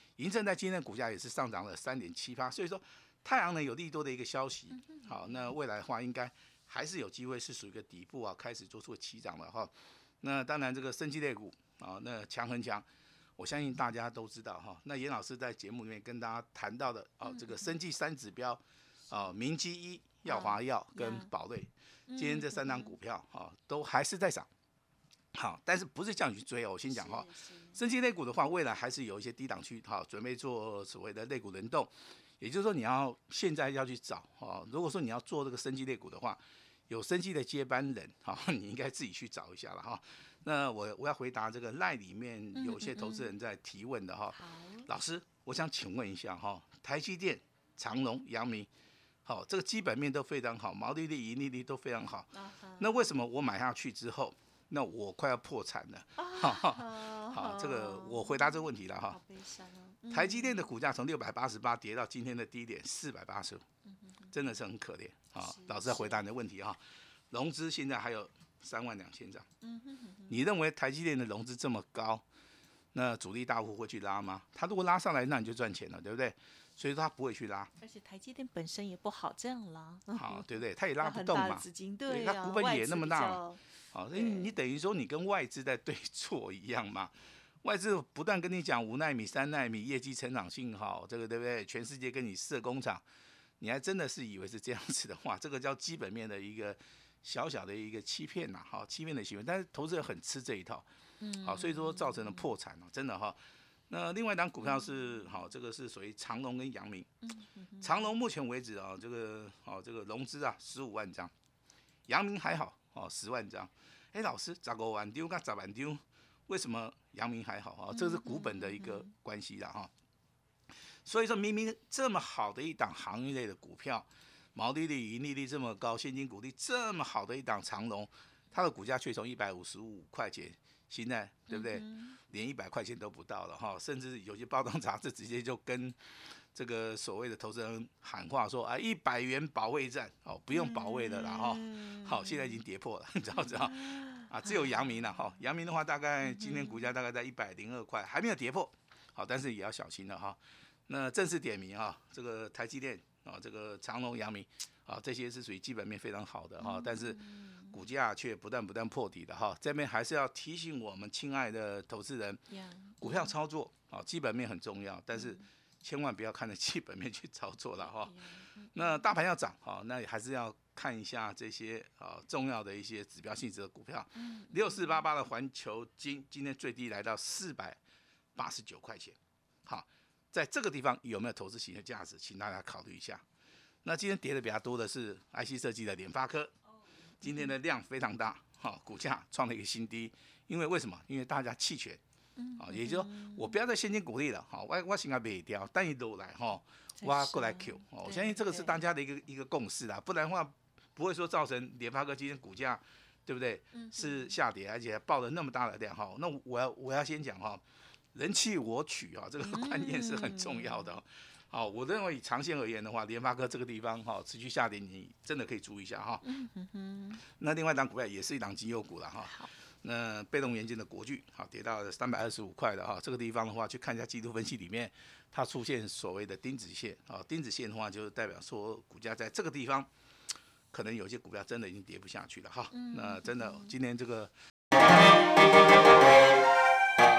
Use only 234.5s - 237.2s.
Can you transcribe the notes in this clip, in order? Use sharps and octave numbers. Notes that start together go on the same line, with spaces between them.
C3 D#4
A#2 D#3
C3 F3
D#3 G3
F4
D#3 G3 G4
D#3 G3 A#4
D#3 G3 C5
A#2 D#3
C3
F5
A#5
G5
G5
A#2